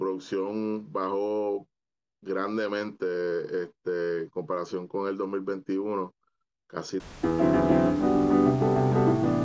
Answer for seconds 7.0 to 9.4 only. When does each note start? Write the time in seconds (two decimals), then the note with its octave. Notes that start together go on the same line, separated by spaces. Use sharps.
7.23 E2
7.39 D3 F#3 C4 E4
7.54 E2
7.68 D3 F#3 C4 E4
7.85 D3
8.00 G3 B3 D4 F#4
8.15 D3
8.30 G3 B3 D4 F#4
8.45 C3
8.61 G3 B3 F#4 A4
8.76 C3
8.91 G3 B3 F#4 A4
9.07 A2
9.22 E3 B3 D4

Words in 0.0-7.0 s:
producción bajó grandemente este, en comparación con el 2021. Casi